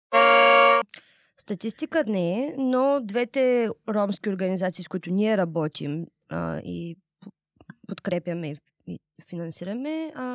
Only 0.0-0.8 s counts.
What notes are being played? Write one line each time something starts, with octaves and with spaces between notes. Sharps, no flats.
A#3 C#5 F5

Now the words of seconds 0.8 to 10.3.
Статистика не е, но двете ромски организации, с които ние работим и подкрепяме и- финансираме,